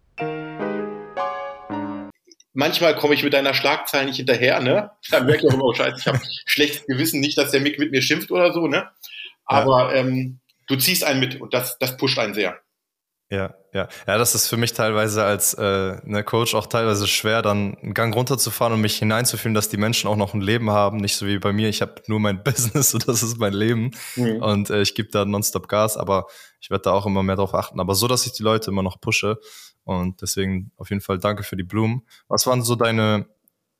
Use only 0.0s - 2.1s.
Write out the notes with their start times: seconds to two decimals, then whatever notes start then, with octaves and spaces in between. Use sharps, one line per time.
0.18 D#3 A#4 F5 D7 E7
0.59 G#3 D#4 G4 B4 D#5
0.79 G#4
1.17 C#5 F#5 G#5 C6 D6
1.70 G#2 D4 A#5